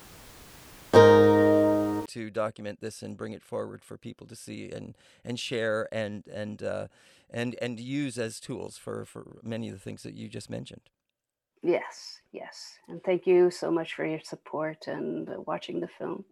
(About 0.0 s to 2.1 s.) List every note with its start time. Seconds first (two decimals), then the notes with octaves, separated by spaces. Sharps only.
0.93 G#2 D#4 A#4